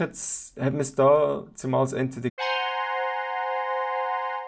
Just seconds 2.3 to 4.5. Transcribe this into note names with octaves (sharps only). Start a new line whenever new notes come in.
C5 F#5 G#5 A#5 C6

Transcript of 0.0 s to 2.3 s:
jetzt hat man es da zumal entweder